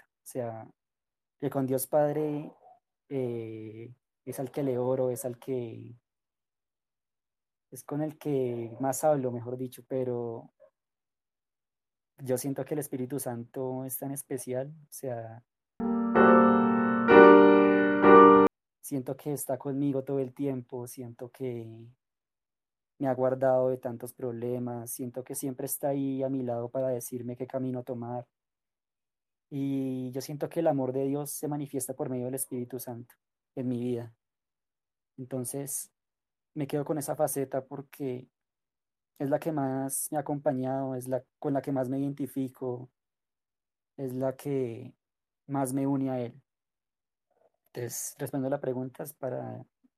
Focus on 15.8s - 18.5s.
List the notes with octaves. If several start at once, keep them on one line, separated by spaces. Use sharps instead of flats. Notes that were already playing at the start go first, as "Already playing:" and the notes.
Already playing: G3 A#3 A4
G3 A#3 F#4 A4 C5
G3 D4 F#4 A#4
G3 D4 F#4 A#4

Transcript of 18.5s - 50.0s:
siento que está conmigo todo el tiempo, siento que me ha guardado de tantos problemas, siento que siempre está ahí a mi lado para decirme qué camino tomar. Y yo siento que el amor de Dios se manifiesta por medio del Espíritu Santo en mi vida. Entonces, me quedo con esa faceta porque es la que más me ha acompañado, es la con la que más me identifico, es la que más me une a Él. Entonces, respondo a la pregunta, es para,